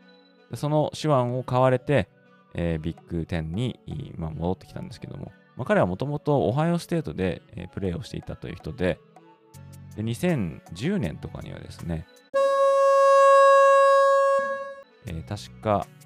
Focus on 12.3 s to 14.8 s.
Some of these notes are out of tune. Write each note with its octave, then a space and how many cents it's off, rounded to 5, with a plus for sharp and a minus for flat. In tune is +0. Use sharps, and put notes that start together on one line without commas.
C#5 -15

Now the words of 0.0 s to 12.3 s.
でその手腕を買われて、えー、ビッグ10に、まあ、戻ってきたんですけども、まあ、彼はもともとオハイオステートで、えー、プレーをしていたという人で、で2010年とかにはですね、